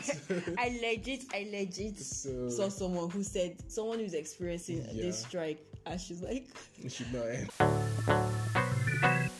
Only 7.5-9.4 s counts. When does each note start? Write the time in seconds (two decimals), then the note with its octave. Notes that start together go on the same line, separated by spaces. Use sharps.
7.60 D2 A2 D3 F#3
8.08 D2 D3 F#3
8.55 B2 F#3 B3 F#4 C5
8.71 A2 C3
8.87 B2 D3
9.02 C3 E3 F#3 B3 F#4 C5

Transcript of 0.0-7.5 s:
I legit i legit so, saw someone who said someone who's experiencing yeah. this strike and she's like it should not end.